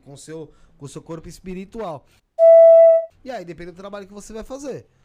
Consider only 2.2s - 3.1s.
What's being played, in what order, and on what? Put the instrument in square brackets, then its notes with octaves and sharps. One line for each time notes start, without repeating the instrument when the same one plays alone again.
[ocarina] E5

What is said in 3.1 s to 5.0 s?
E aí, depende do trabalho que você vai fazer.